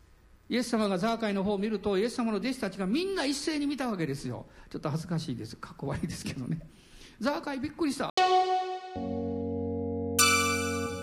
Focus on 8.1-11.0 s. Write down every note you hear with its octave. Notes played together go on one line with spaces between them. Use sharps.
F#4
F#2 A#3 C#4
D6 E6 F#6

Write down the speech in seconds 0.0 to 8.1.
イエス様がザーカイの方を見るとイエス様の弟子たちがみんな一斉に見たわけですよ。ちょっと恥ずかしいです。かっこ悪いですけどね。ザーカイびっくりした。